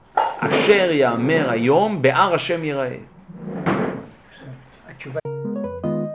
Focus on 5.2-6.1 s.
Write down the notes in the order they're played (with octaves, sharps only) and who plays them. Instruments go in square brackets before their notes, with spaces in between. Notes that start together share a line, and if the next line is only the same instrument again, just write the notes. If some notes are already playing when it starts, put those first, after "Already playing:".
[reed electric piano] C#3 A#4
G#3 B3
C#5
F2 B4
D#3 G#3 B3 F4 D#5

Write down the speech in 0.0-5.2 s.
אשר יאמר היום, בהר השם יראה. התשובה